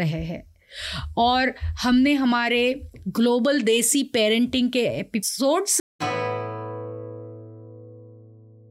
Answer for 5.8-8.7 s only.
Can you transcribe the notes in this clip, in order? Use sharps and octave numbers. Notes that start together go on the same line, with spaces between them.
A2 B3 E4 B5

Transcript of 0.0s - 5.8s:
रहे हैं? और हमने हमारे ग्लोबल देसी पेरेंटिंग के एपिसोड्स